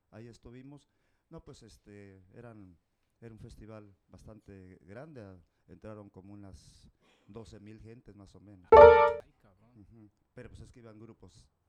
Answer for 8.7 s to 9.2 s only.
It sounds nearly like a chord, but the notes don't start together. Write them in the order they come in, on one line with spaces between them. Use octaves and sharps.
A4 D5 A#4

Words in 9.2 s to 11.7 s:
Ay, cabrón. Pero pues es que iban grupos